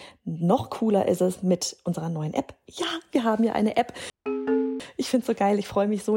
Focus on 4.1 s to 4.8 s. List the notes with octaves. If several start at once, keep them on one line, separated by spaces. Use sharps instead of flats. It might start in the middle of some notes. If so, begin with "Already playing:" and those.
C4 G#4
C4 A4